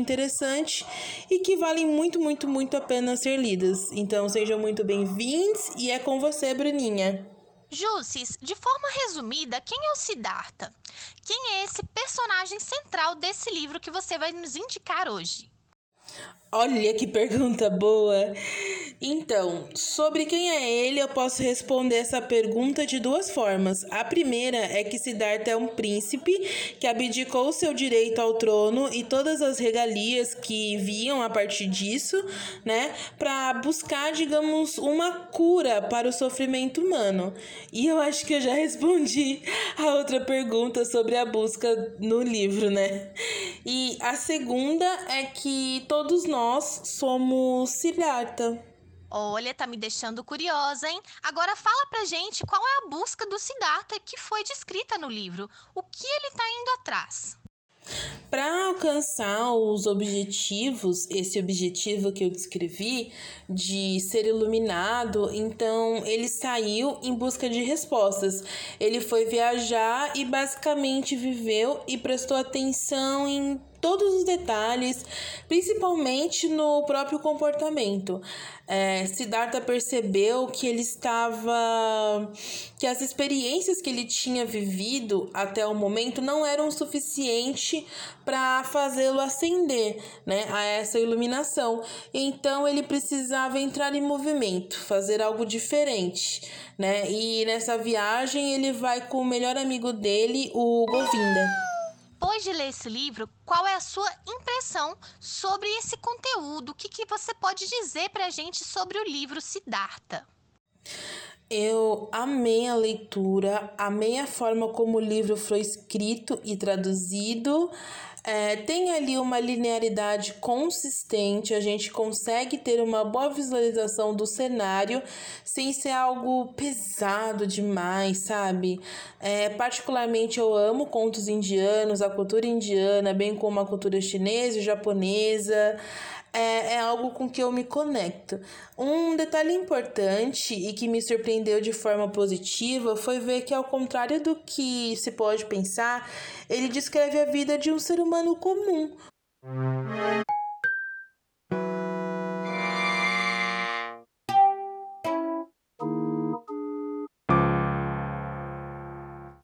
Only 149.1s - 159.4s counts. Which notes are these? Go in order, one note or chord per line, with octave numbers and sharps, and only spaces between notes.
C3
A3 G#4 D#5
G#5
G6
E3 F#3 B4
A#2 D6 C7
G4
C#4 E4
D#3 A#3 D#4 E4 G#4
D4 G#4
C#2 F3 D6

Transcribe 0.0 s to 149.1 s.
interessante e que valem muito, muito, muito a pena ser lidas. Então sejam muito bem-vindos e é com você, Bruninha. Jussis, de forma resumida, quem é o Siddhartha? Quem é esse personagem central desse livro que você vai nos indicar hoje? Olha que pergunta boa! Então, sobre quem é ele, eu posso responder essa pergunta de duas formas. A primeira é que Siddhartha é um príncipe que abdicou seu direito ao trono e todas as regalias que viam a partir disso, né, para buscar, digamos, uma cura para o sofrimento humano. E eu acho que eu já respondi a outra pergunta sobre a busca no livro, né? E a segunda é que todos nós somos Siddhartha. Olha, tá me deixando curiosa, hein? Agora fala pra gente qual é a busca do Siddhartha que foi descrita no livro. O que ele tá indo atrás? Para alcançar os objetivos, esse objetivo que eu descrevi de ser iluminado, então ele saiu em busca de respostas. Ele foi viajar e basicamente viveu e prestou atenção em todos os detalhes, principalmente no próprio comportamento. É, Siddhartha percebeu que ele estava. que as experiências que ele tinha vivido até o momento não eram suficiente para fazê-lo ascender né, a essa iluminação. Então ele precisava entrar em movimento, fazer algo diferente. Né? E nessa viagem ele vai com o melhor amigo dele, o Govinda depois de ler esse livro, qual é a sua impressão sobre esse conteúdo? O que, que você pode dizer para a gente sobre o livro Siddhartha? Eu amei a leitura, amei a forma como o livro foi escrito e traduzido. É, tem ali uma linearidade consistente, a gente consegue ter uma boa visualização do cenário sem ser algo pesado demais, sabe? É, particularmente eu amo contos indianos, a cultura indiana, bem como a cultura chinesa e japonesa é, é algo com que eu me conecto. Um detalhe importante e que me surpreendeu de forma positiva foi ver que, ao contrário do que se pode pensar, ele descreve a vida de um ser humano comum,